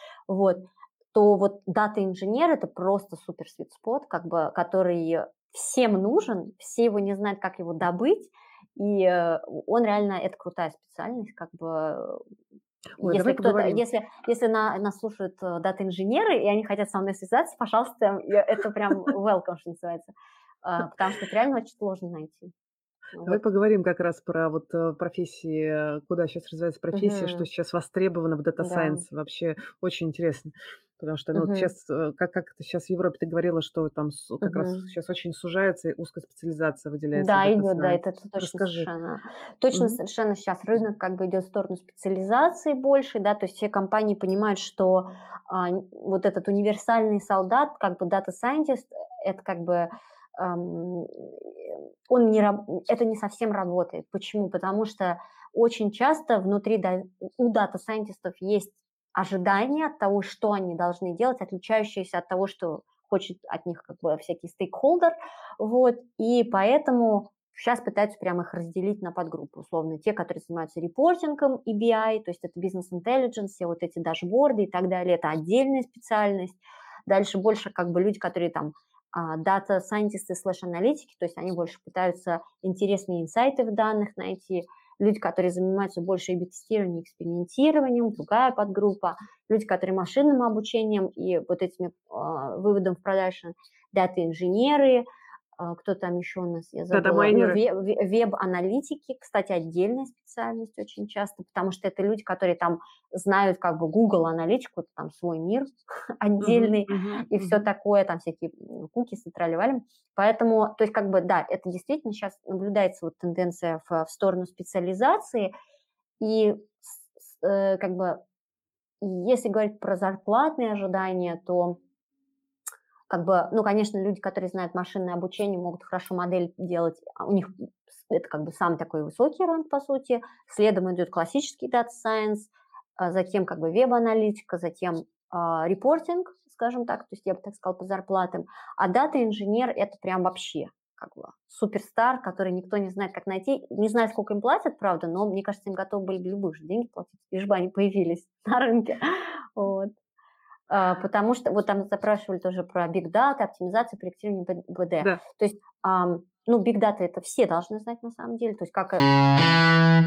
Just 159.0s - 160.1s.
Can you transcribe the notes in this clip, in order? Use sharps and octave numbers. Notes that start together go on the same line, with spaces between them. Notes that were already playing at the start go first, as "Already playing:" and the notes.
Already playing: C#3
E3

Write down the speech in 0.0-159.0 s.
Вот. То вот дата-инженер– это просто супер свит спот, как бы, который всем нужен, все его не знают, как его добыть, и э, он реально, это крутая специальность, как бы Ой, если кто-то, если, если на, нас слушают э, дата-инженеры, и они хотят со мной связаться, пожалуйста, это прям welcome, что называется. А, потому что это реально очень сложно найти. Давай вот. поговорим как раз про вот э, профессии, куда сейчас развивается профессия, угу. что сейчас востребовано в Data Science. Да. Вообще очень интересно. Потому что ну, вот сейчас, э, как, как ты сейчас в Европе ты говорила, что там как угу. раз сейчас очень сужается и узкая специализация выделяется. Да, идет, да, это точно Расскажи. совершенно. Точно угу. совершенно сейчас рынок как бы идет в сторону специализации больше, да, то есть все компании понимают, что а, вот этот универсальный солдат, как бы data scientist, это как бы он не, это не совсем работает. Почему? Потому что очень часто внутри у дата-сайентистов есть ожидания от того, что они должны делать, отличающиеся от того, что хочет от них как бы всякий стейкхолдер, вот, и поэтому сейчас пытаются прямо их разделить на подгруппы, условно, те, которые занимаются репортингом и BI, то есть это business intelligence, все вот эти дашборды и так далее, это отдельная специальность, дальше больше как бы люди, которые там дата сайентисты slash аналитики, то есть они больше пытаются интересные инсайты в данных найти, люди, которые занимаются больше тестированием, экспериментированием, другая подгруппа, люди, которые машинным обучением и вот этими э, выводом в продакшн, дата-инженеры, кто там еще у нас, я забыла, ну, веб-аналитики, кстати, отдельная специальность очень часто, потому что это люди, которые там знают как бы Google аналитику, там свой мир отдельный uh-huh, uh-huh, и uh-huh. все такое, там всякие куки тролливали. Поэтому, то есть как бы, да, это действительно сейчас наблюдается вот тенденция в, в сторону специализации, и э, как бы если говорить про зарплатные ожидания, то как бы, ну, конечно, люди, которые знают машинное обучение, могут хорошо модель делать, а у них это как бы самый такой высокий ранг, по сути. Следом идет классический Data Science, а затем как бы веб-аналитика, затем а, репортинг, скажем так, то есть я бы так сказала, по зарплатам. А дата-инженер– это прям вообще как бы суперстар, который никто не знает, как найти. Не знаю, сколько им платят, правда, но мне кажется, им готовы были любых же деньги платить, лишь бы они появились на рынке. Вот. А, потому что вот там запрашивали тоже про big data, оптимизацию, проектирование БД. Да. То есть, ну, big data это все должны знать на самом деле, то есть как